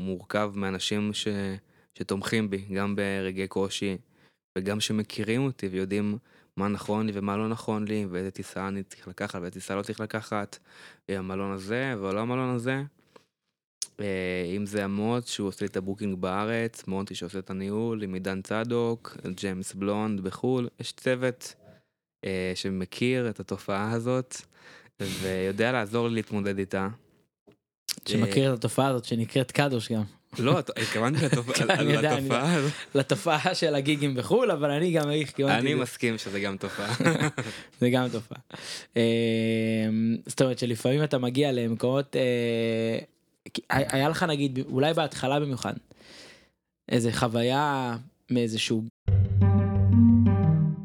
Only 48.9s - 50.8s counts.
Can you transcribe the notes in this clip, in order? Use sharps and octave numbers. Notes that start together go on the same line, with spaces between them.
G2
G2
G3
G3
G2
A#3
G2
G3
D#3